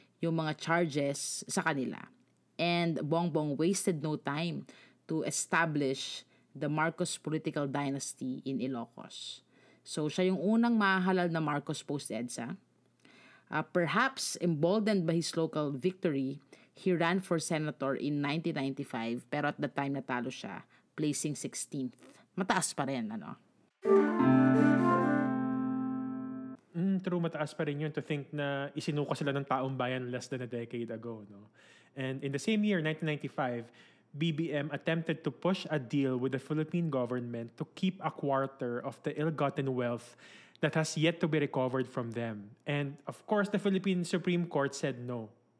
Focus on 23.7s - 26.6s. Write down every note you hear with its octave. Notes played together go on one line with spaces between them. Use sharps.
A3 G4
D4
F4
C3
D4
A3 D4
F4
C4
D4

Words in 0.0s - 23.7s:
yung mga charges sa kanila. And Bongbong wasted no time to establish the Marcos political dynasty in Ilocos. So siya yung unang mahalal na Marcos post-EDSA. Uh, perhaps emboldened by his local victory, he ran for senator in 1995 pero at the time natalo siya, placing 16th. Mataas pa rin, ano?